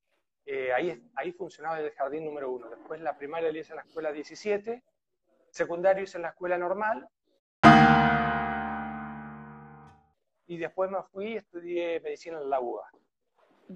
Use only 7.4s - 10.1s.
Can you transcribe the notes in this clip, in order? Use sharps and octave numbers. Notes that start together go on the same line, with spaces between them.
D2 D#3 A#3 F5 D#6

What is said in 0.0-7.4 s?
Eh, ahí, ahí funcionaba el jardín número uno. Después la primaria la hice en la escuela 17, secundario hice en la escuela normal